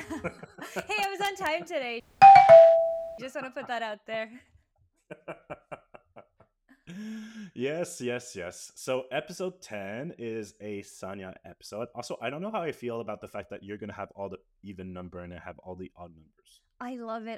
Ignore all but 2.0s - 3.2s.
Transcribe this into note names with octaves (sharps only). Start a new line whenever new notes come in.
G5
F#5
E5